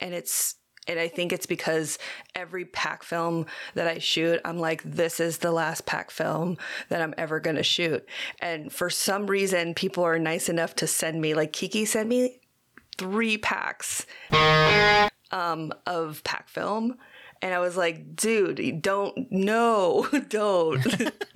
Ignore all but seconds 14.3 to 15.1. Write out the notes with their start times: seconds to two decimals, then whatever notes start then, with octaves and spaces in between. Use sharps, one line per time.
14.33 D#3
14.67 G#3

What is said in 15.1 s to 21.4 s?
um, of pack film. And I was like, dude, don't, no, don't,